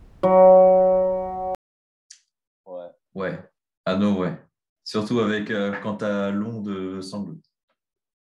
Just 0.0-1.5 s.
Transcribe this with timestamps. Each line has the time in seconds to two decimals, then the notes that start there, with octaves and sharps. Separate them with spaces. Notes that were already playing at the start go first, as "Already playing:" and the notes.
0.23 F#3